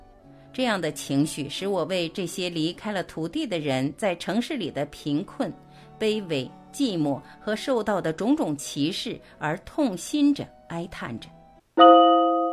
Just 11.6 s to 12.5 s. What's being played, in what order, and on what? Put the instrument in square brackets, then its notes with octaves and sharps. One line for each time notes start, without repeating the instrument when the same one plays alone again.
[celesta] E4 C5 F5 D#6 F#7